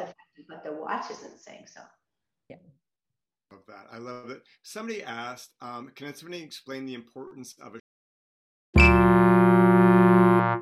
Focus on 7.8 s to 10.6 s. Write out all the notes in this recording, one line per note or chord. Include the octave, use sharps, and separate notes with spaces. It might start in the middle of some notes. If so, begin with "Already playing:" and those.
D2 A#2 F#3 F4 D7 E7